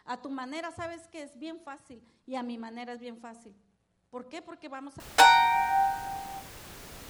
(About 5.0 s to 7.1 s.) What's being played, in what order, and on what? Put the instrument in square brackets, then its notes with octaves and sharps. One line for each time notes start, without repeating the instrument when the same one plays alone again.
[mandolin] F#5 G5 A#5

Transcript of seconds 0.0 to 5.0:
A tu manera sabes que es bien fácil y a mi manera es bien fácil. ¿Por qué? Porque vamos